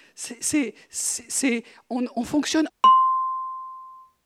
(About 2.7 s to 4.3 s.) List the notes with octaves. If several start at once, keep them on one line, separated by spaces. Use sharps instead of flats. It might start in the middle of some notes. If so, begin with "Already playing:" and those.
C6